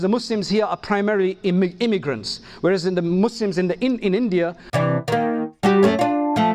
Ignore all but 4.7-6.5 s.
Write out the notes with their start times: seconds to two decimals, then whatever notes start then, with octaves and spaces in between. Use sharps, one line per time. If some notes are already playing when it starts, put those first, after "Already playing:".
4.73 C3 E3 D4
5.08 D#3 A#3
5.63 G3 F#4 G4
5.83 F#2 A3 C#4
5.99 D4 F4
6.36 F3 A3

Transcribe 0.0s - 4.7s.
the Muslims here are primarily immigrants, whereas in the Muslims in, the, in, in India